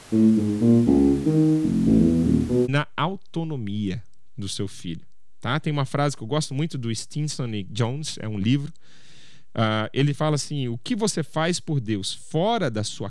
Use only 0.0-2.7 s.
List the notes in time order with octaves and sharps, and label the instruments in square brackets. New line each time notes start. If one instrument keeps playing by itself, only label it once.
[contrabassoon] A2
G#2
A#2
C#2
D#3
F1
A1
E2
D#1
B2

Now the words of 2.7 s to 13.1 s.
na autonomia do seu filho. Tá? Tem uma frase que eu gosto muito do Stinson Jones, é um livro. Uh, ele fala assim: o que você faz por Deus fora da sua